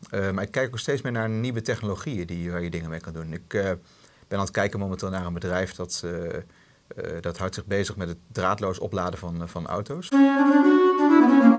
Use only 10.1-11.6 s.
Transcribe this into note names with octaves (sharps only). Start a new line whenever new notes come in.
C#4
D4
C#4
D4
F#4
D4
E4
B3
C#4
A#3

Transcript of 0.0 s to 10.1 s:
Uh, maar ik kijk ook steeds meer naar nieuwe technologieën die, waar je dingen mee kan doen. Ik, ben aan het kijken momenteel naar een bedrijf dat, eh, eh, dat houdt zich bezig met het draadloos opladen van, eh, van auto's.